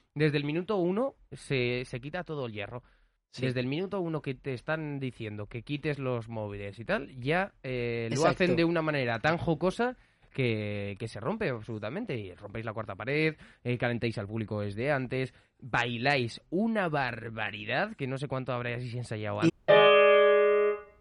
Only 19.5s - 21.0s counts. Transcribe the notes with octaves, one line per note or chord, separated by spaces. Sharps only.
G#3 D5 D#5